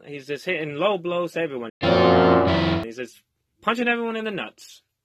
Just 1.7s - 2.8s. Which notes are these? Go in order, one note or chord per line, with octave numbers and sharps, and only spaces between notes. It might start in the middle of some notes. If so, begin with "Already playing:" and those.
F#2 A#2 F3 C4 F4
F2 E4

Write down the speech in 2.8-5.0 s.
He's just punching everyone in the nuts.